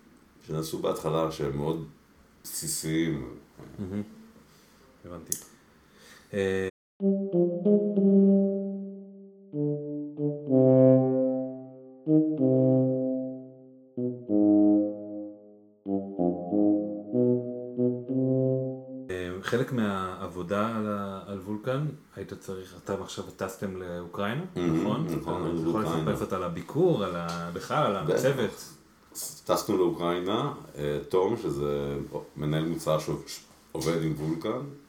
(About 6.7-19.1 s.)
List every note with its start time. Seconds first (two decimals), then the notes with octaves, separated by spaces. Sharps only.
7.02 G3
7.33 F3
7.65 G#3
7.97 G3
9.54 D3
10.18 D3
10.50 C3
12.08 D#3
12.39 C3
13.97 B2
14.29 G#2
15.87 G2
16.18 F2
16.51 G#2
17.14 B2
17.78 B2
18.09 C3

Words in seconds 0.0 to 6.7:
שנעשו בהתחלה שהם מאוד בסיסיים. הבנתי. אה,